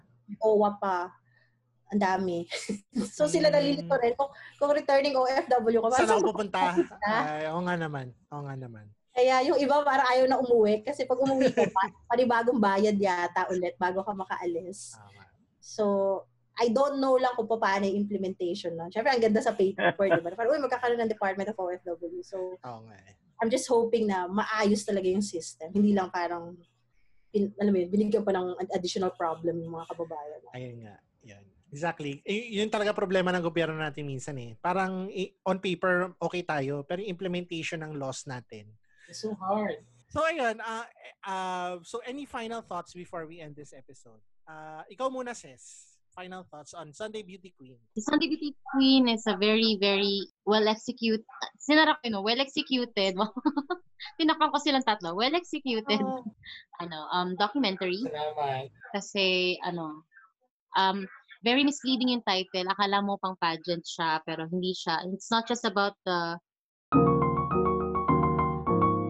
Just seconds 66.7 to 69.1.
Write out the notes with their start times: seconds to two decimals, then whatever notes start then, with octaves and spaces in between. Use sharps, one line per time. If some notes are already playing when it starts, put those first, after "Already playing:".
66.92 D#2 C#3 F3 A#3 D#6
67.07 C#6
67.22 C6
67.37 C#6
67.51 D#2 D#3 F#3 A#3 D#6
67.65 C#6
67.80 D#6
67.95 C#6
68.08 D#2 C#3 F#3 A#3 C6
68.23 C6
68.39 C6
68.67 G#2 F3 A#3 C#6
68.82 C#6